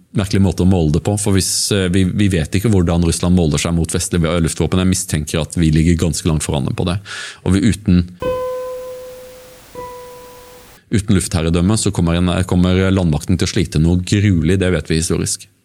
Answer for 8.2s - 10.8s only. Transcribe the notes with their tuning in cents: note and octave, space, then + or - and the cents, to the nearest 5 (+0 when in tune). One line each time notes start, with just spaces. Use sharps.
B4 +45
B4 +5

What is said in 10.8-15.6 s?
uten luftherredømme så kommer, en, kommer, landmakten til å slite noe gruelig. Det vet vi historisk.